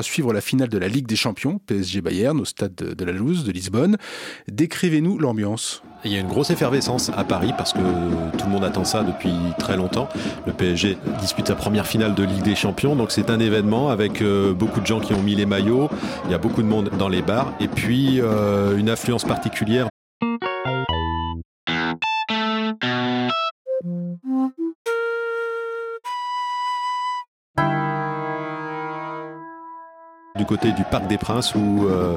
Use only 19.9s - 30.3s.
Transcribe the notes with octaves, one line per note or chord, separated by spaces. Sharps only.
A#3
F#4 A#4 C#5
C3 A#4 F5
E2 A5 B5
E2
A5
A3
B2
E5
C5
F3
C4
E4
A#4
B5
D3 D#3 G3 E4 G5